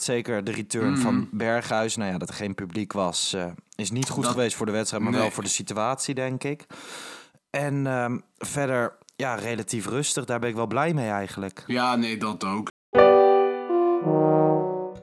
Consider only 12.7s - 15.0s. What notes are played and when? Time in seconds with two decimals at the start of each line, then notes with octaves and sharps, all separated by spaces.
12.95 B3 G4 D5
13.69 F4
14.04 D#3 F#3